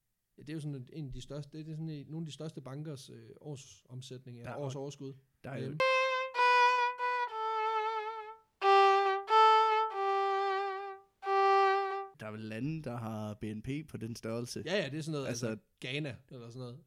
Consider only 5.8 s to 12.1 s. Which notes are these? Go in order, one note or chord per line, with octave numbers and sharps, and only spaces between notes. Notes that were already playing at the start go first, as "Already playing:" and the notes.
Already playing: C5
B4
B4
A4
G4
A4
G4
G4